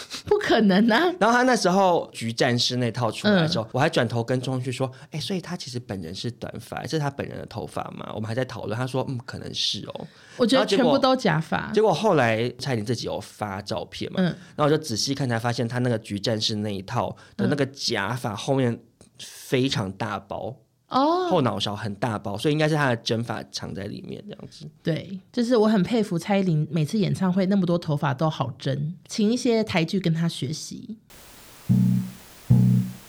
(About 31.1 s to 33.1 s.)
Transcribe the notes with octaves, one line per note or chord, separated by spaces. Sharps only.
B2 F#3 A3
B2 F#3 A3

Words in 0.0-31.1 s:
不可能啊！然后他那时候局战士那套出来的时候，嗯、我还转头跟钟旭说：“哎，所以他其实本人是短发，这是他本人的头发嘛？”我们还在讨论，他说：“嗯，可能是哦。”我觉得全部都假发。结果后来蔡依林自己有发照片嘛，嗯、然后我就仔细看才发现他那个局战士那一套的那个假发后面非常大包。哦，后脑勺很大包，所以应该是他的真发藏在里面这样子。对，就是我很佩服蔡依林，每次演唱会那么多头发都好真，请一些台剧跟她学习。